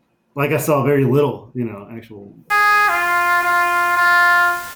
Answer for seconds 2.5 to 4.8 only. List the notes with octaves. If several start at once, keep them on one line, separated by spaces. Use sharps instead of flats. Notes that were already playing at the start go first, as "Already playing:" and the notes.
Already playing: G#4
F4
F4
F4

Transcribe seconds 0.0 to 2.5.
Like I saw very little, you know, actual